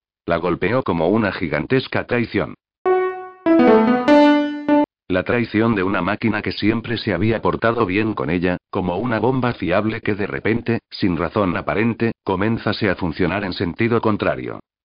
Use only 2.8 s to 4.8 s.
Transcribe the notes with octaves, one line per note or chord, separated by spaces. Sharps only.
F#4
E4
B3
A3
B3
D4
D4